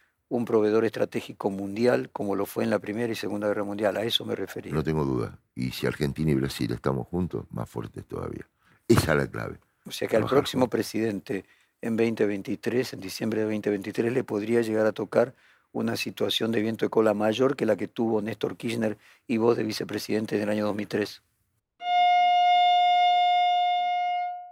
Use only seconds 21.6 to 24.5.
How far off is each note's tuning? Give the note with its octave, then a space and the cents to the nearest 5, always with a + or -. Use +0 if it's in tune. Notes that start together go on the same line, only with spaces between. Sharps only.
F5 +35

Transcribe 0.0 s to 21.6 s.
un proveedor estratégico mundial como lo fue en la Primera y Segunda Guerra Mundial. A eso me refería. No tengo duda. Y si Argentina y Brasil estamos juntos, más fuertes todavía. Esa es la clave. O sea que al próximo presidente en 2023, en diciembre de 2023, le podría llegar a tocar una situación de viento de cola mayor que la que tuvo Néstor Kirchner y vos de vicepresidente en el año 2003.